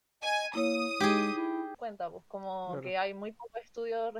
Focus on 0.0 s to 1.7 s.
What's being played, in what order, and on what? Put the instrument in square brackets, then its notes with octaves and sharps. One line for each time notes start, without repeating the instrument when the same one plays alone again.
[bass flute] D#5 [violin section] G#5
[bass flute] A#3 [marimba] E4 C#5 [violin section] D#6
[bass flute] G#3 [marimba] D#4 [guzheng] G4 G#4
[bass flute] E4